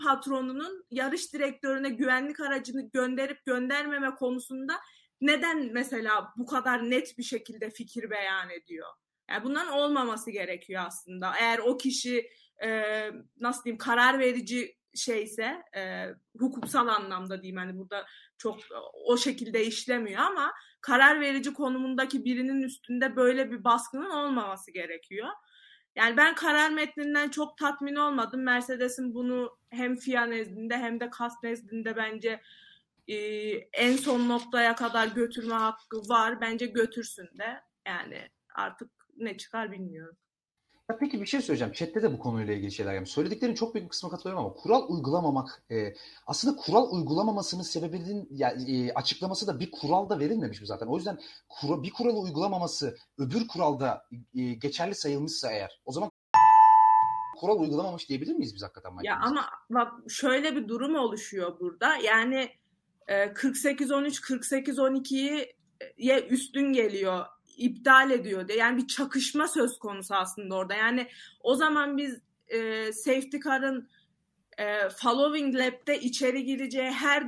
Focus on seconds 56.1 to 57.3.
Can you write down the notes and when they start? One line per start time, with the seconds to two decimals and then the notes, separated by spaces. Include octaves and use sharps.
56.34 A5 B5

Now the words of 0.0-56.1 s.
patronunun yarış direktörüne güvenlik aracını gönderip göndermeme konusunda neden mesela bu kadar net bir şekilde fikir beyan ediyor? Yani bunların olmaması gerekiyor aslında. Eğer o kişi e, nasıl diyeyim karar verici şeyse e, hukuksal anlamda diyeyim hani burada çok o şekilde işlemiyor ama karar verici konumundaki birinin üstünde böyle bir baskının olmaması gerekiyor. Yani ben karar metninden çok tatmin olmadım. Mercedes'in bunu hem FIA nezdinde hem de KAS nezdinde bence e, en son noktaya kadar götürme hakkı var. Bence götürsün de. Yani artık ne çıkar bilmiyorum. Ya peki bir şey söyleyeceğim. Chat'te de bu konuyla ilgili şeyler gelmiş. Söylediklerin çok büyük bir kısmına katılıyorum ama kural uygulamamak e, aslında kural uygulamamasının sebebinin yani, e, açıklaması da bir kuralda verilmemiş mi zaten? O yüzden kura, bir kuralı uygulamaması öbür kuralda e, geçerli sayılmışsa eğer o zaman